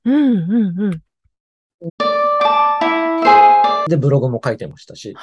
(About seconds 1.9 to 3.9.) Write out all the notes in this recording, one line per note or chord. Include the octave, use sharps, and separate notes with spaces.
D5
A5 D6
E4
G#4 C5 E5
D5